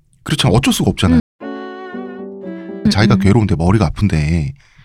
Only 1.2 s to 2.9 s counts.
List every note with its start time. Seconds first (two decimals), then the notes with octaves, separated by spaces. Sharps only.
1.41 A3 C#4 F#4
1.93 G3 B3
2.18 G3
2.43 F#3 E4
2.68 G3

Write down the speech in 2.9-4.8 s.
음, 자기가 음. 괴로운데 머리가 아픈데.